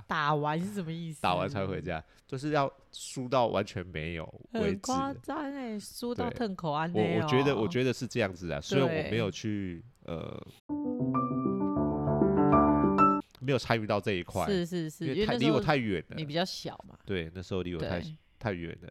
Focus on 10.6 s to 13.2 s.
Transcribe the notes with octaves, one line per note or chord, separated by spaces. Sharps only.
D4
B3
C3
B3 D6
C3
G3
D4
D2
D3
D2
G3
D3
D2 D6
D4
G3
D4 E6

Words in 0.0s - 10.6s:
打完是什么意思？打完才会回家，就是要输到完全没有为止。夸张哎，输到吞口啊！我我觉得我觉得是这样子啊，虽然我没有去呃。